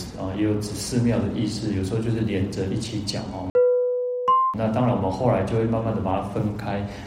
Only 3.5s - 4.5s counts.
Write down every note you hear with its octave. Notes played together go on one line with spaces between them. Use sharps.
B4
C6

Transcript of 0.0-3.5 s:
啊，也有指寺庙的意思。有时候就是连着一起讲哦。